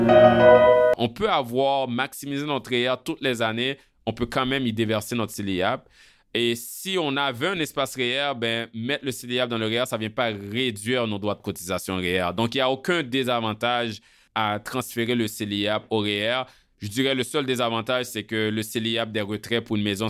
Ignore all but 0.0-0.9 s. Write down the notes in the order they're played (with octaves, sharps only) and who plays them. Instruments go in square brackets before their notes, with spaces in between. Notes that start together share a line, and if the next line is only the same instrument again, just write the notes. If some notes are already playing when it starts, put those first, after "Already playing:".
Already playing: [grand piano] A#2 F#3
D#5 F#5
D#5 F#5
B4 D#5
B4 D#5